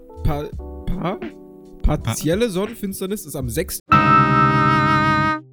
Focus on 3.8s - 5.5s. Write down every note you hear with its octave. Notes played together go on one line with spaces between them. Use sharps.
G1 C#2 G2 C3 D#4 E6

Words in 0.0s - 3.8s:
pa pa partielle Sonnenfinsternis ist am 6.